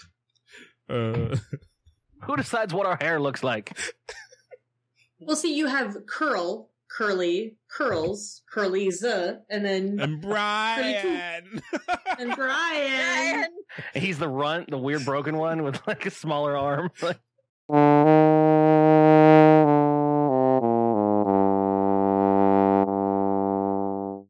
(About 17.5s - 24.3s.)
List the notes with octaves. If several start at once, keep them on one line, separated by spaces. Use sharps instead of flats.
D3
D#3
D3
C3
A#2
G#2
G2
G2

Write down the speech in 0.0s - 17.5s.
Uh, Who decides what our hair looks like? well, see, you have curl, curly, curls, curlies, and then and Brian. and Brian. And He's the runt, the weird broken one with like a smaller arm.